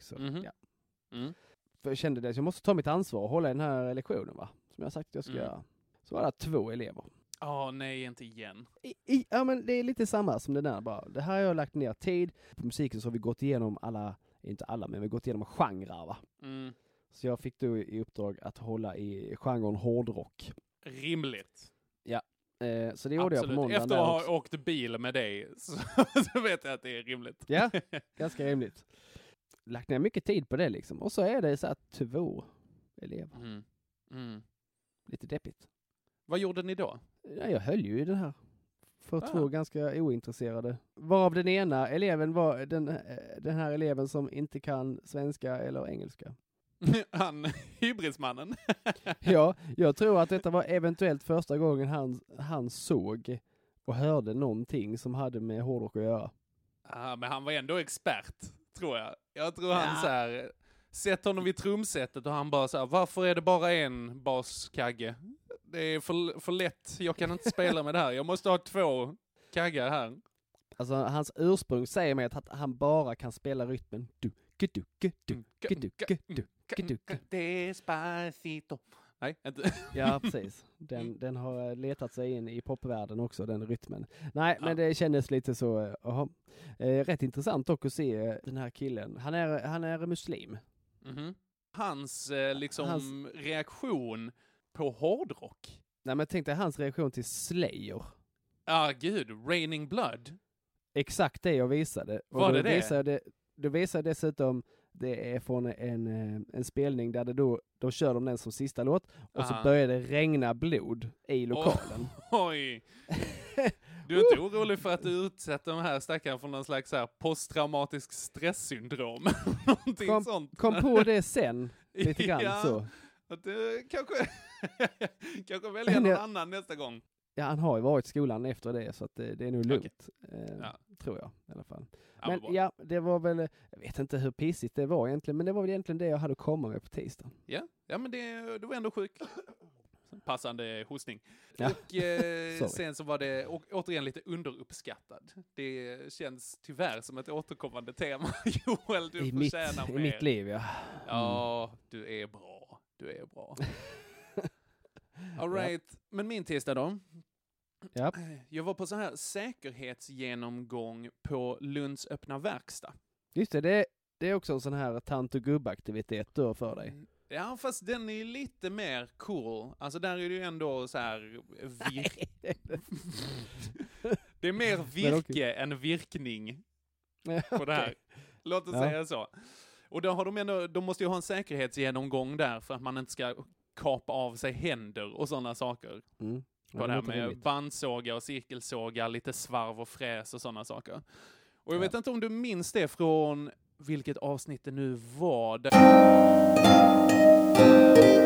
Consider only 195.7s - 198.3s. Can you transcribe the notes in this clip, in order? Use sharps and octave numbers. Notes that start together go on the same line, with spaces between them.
G2 F3 C4 D#4 G5
D#5
G2 F3 C4 D#4 F5
D#5
G2 F3 C4 D#4 G4
A#4
G4